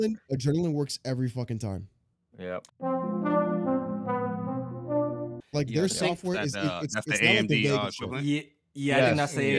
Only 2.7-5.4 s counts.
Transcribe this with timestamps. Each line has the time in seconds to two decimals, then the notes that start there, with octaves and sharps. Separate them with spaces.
2.82 F3 C4
3.02 G#3 B3 F4
3.23 F3 D4
3.43 G#3 B3 F4
3.64 A2 C4
3.85 F3 G#3
4.05 A2 B3
4.25 F3 G#3
4.46 B2 C4
4.67 B3 F4
4.87 B2 D4
5.09 B3 F4